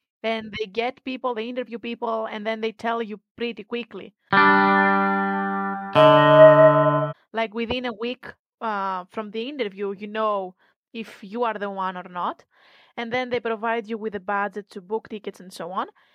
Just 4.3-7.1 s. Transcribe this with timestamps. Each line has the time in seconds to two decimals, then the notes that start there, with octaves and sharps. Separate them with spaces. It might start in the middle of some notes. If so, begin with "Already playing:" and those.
4.33 G3 D4
5.96 D3 D#5